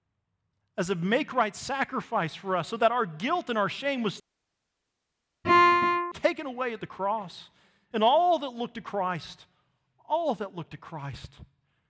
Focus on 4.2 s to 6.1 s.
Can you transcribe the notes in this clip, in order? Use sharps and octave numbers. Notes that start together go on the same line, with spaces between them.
F4